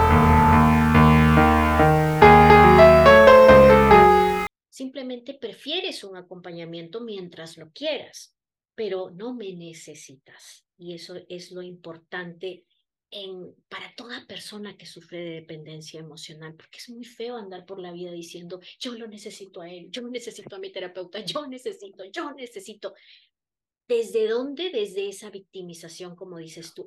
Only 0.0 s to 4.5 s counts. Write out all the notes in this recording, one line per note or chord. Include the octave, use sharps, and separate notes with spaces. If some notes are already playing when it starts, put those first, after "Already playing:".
Already playing: E1 A4
D#2
D#2
D#2
D#3
D#3
D#2 G#4
G#4
F#3
E5
A3 C#5
C5
C#2 C5
A4
F#3 G#4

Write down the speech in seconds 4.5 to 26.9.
Simplemente prefieres un acompañamiento mientras lo quieras, pero no me necesitas. Y eso es lo importante en, para toda persona que sufre de dependencia emocional, porque es muy feo andar por la vida diciendo, yo lo necesito a él, yo necesito a mi terapeuta, yo necesito, yo necesito. ¿Desde dónde? Desde esa victimización, como dices tú.